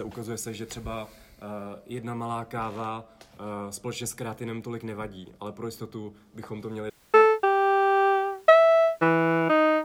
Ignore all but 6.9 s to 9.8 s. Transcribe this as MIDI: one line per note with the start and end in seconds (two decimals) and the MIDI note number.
7.13 7.33 69
7.43 8.39 67
8.48 8.89 76
9.02 9.46 52
9.49 9.79 63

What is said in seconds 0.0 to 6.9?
Ukazuje se, že třeba jedna malá káva uh, společně s kreatinem tolik nevadí, ale pro jistotu bychom to měli